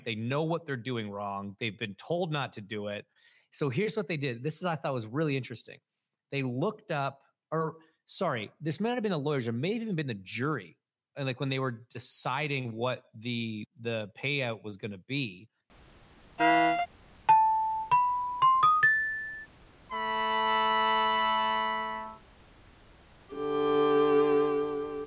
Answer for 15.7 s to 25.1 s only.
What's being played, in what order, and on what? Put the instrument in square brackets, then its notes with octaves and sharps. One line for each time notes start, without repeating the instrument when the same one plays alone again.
[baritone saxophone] E3 [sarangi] F5
[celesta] A5
B5
C6
D#6
A6
[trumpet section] A3 A4 B5
[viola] D3 G4